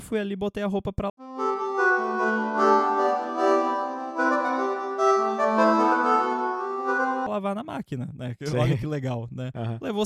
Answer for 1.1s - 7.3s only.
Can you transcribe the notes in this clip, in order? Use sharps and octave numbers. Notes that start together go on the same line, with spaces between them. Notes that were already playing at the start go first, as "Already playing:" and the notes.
C4
G4 A4
G4
F#4 B4
A3
A3 B4
D4
G4 A4
B3
B3 D5
E4
G4 D5
C4
C4
E4
C4 B4
D5
C4
F#5
G4
G4
G4 E5
A3
A3 D5
E4 C5
B3 A4
B4
B3
A4
F#4
F#4
G4
C4
B4
C4 C5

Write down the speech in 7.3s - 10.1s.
lavar na máquina, né? Olha que legal, né? Uhum. Levou